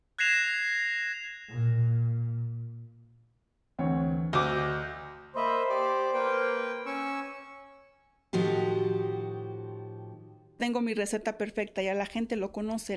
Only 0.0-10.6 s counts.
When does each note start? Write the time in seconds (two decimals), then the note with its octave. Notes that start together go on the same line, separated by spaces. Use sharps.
0.19 F#6 G#6 A#6 C7 E7 F7
1.50 A#2
3.79 D2 E3 C4 C#5
4.33 D2 F#4 D#5 E5 D6 G6
5.36 A#3 C5 D#5 E5 B5
5.70 G4 D5
6.14 A#3 B4 G5
6.86 C#4 C#6 E6
8.33 A2 D#3 F3 F#4 G4